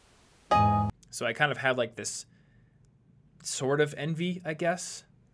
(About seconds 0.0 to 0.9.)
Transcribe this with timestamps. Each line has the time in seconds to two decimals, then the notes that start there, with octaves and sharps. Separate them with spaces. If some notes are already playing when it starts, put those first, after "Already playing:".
0.51 E2 G#2 G#4 D#5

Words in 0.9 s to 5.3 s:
So I kind of have like this sort of envy, I guess.